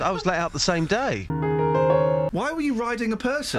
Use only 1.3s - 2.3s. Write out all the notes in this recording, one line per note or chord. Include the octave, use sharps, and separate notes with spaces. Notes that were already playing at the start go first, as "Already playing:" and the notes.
Already playing: D#2 C#3 A#4
G#4
A#4
C5
C#5